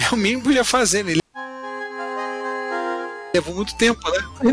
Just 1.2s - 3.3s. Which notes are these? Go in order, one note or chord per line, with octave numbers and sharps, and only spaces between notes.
C4 G#5
G#4 G#5
G#5
C4
F5
G#4 D#5
C4 C5
F4 A#4
G#4